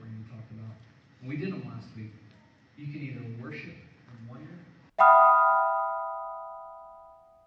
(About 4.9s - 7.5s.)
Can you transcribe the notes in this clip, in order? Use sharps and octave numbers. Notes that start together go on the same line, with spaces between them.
E5 F#5 G5 B5 D#6 F6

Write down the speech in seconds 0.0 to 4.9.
Randy talked about. And we did them last week. You can either worship and wonder,